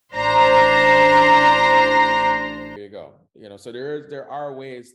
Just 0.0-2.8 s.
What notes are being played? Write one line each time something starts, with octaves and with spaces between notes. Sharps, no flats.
A1 D4 C5 A#5 A#6 C7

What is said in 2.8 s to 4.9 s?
you go. You know, so there there are ways